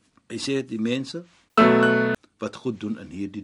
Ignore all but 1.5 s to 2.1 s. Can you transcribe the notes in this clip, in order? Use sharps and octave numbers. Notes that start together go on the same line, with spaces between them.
B2 F#3 A3 E6
F#6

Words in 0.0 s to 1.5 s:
Hy sê die mense